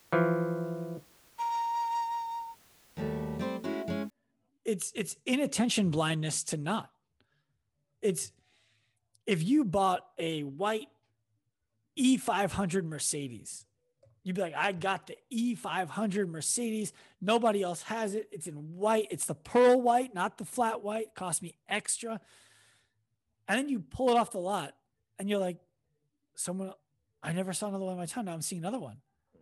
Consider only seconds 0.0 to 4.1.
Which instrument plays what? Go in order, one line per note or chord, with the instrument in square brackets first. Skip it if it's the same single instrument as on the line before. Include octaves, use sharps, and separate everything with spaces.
[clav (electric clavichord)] E3 F3
[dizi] A#5
[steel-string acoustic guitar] D#2 G3 A3 F#4
G3 C4 C5
G#3 C#4 E4 F#4
G#3 C#4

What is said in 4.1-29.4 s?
It's it's inattention blindness to not. It's if you bought a white E500 Mercedes You'd be like, I got the E500 Mercedes. Nobody else has it. It's in white. It's the pearl white, not the flat white. It cost me extra. And then you pull it off the lot and you're like, someone, I never saw another one in my town. Now I'm seeing another one.